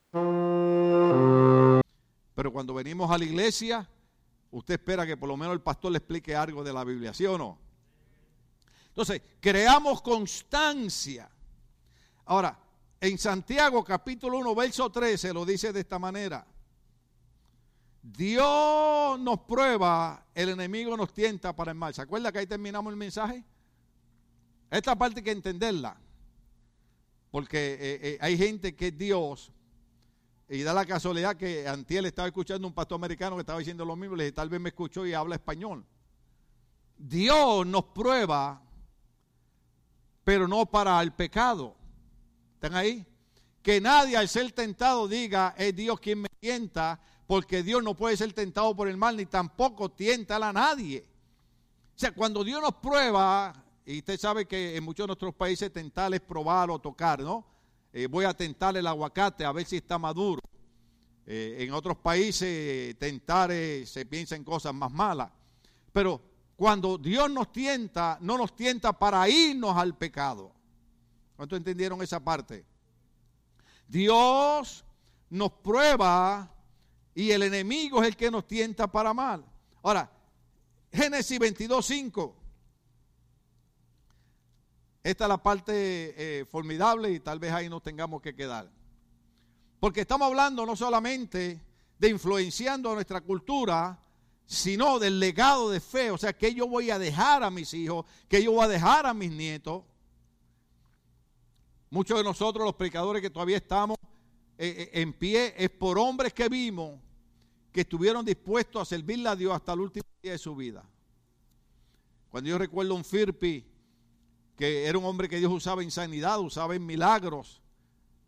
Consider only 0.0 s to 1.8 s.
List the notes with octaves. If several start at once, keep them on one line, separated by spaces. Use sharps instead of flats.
F3
C3